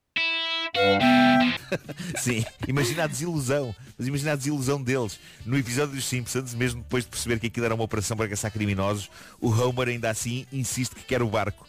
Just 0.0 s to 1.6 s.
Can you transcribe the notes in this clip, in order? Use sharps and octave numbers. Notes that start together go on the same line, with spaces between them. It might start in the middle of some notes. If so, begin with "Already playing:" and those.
E4
G2 F#4 B4 F5
C#2 G3 B3 E5 G5
E3 F3